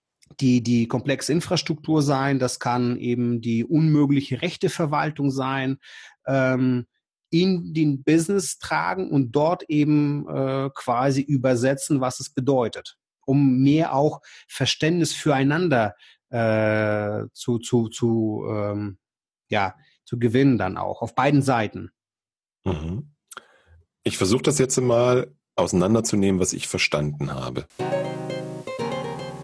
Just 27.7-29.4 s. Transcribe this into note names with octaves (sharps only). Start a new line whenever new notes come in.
C3 D#3 F#3 C4 F#4
C#5
C5
C5
C5
D#2 C#3 F3 C4 A#4
C5
A#4
C5